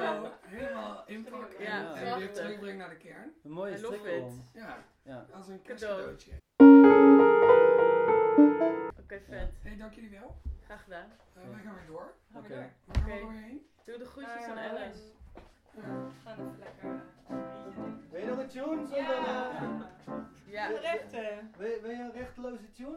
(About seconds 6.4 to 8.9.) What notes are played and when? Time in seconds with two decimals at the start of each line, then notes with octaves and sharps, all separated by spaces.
6.60 C#4 A#4
6.84 G#4
6.90 A4
7.19 A#4
7.42 A#4
7.49 B4
7.78 A#4
8.08 A4
8.38 D4
8.60 E4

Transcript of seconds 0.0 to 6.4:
zo, helemaal inpakken en, Ja, en weer prachtig. terugbrengen naar de kern? Een mooie strikkel. it. Ja, Ja, als een Cadeau. kerstcadeautje.